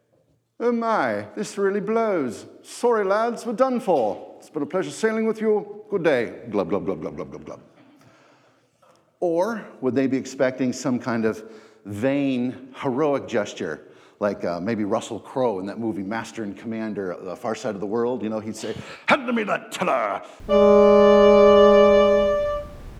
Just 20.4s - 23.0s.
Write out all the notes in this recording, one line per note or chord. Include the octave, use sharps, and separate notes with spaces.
G#3 D5